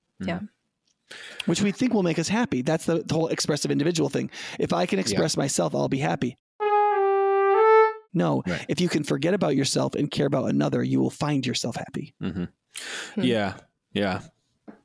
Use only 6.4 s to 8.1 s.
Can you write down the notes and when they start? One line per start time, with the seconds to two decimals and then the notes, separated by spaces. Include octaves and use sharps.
6.60 G#4
6.92 G4
7.54 A4